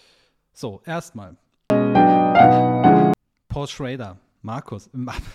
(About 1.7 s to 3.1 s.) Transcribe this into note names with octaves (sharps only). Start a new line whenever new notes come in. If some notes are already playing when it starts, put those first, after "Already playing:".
Already playing: B2 G#3 C#4 D#5
F#3 B3 D4 G5
F5
B2 F#3 B3 D#4 F#5
D3 F3 G#3 C#4 E4 F#5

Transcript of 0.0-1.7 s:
So, erstmal.